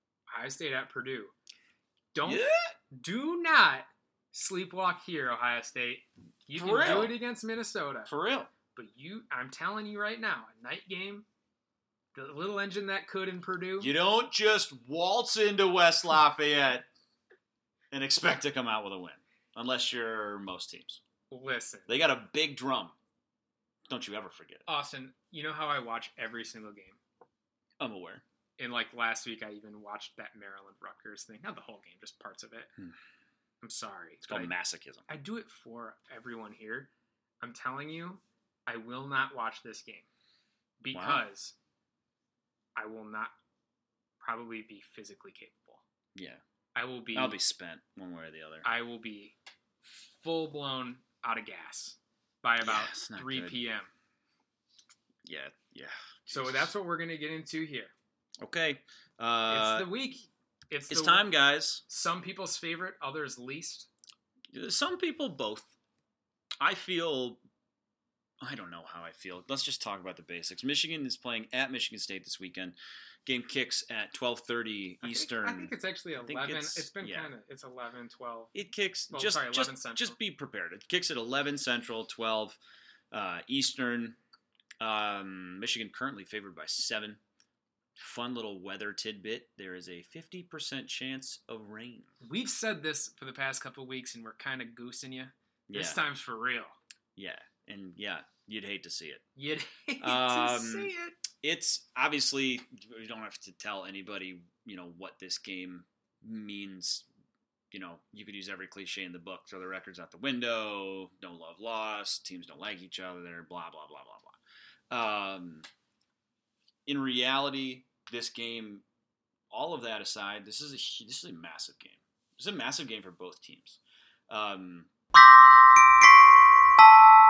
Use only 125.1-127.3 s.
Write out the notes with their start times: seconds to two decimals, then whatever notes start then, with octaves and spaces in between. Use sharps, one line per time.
125.14 C6 D6 E6 G6 A#6 B6
125.76 D7
126.02 C#6 B6 C7 D7
126.79 A5 E6 B6